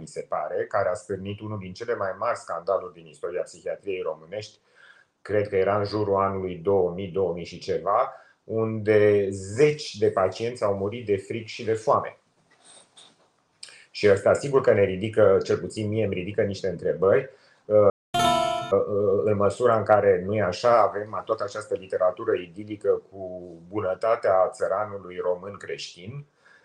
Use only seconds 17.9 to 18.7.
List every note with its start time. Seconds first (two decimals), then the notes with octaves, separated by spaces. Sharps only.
18.14 F4
18.19 A4
18.24 E4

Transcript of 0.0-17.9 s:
mi se pare, care a stârnit unul din cele mai mari scandaluri din istoria psihiatriei românești, cred că era în jurul anului 2000, 2000 și ceva, unde zeci de pacienți au murit de fric și de foame. Și ăsta sigur că ne ridică, cel puțin mie îmi ridică niște întrebări, Uh, uh,